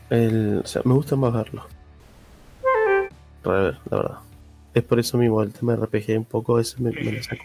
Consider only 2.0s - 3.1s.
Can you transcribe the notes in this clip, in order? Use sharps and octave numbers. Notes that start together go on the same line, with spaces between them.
C5
A4
G4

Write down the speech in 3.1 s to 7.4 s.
Para ver, la verdad. Es por eso mismo, el tema de RPG un poco, ese me, me lo saca